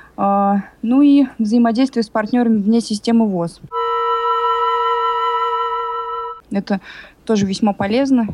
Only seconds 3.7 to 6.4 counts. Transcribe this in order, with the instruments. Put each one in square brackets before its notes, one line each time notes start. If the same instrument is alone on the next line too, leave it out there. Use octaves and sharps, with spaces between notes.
[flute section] A#4 B5 E6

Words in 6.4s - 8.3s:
Это тоже весьма полезно.